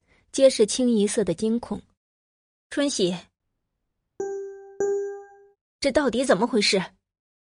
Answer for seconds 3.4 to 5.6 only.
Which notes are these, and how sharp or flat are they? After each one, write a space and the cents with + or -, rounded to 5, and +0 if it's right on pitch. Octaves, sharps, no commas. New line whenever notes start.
G4 +10
G4 +35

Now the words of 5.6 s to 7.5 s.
这到底怎么回事？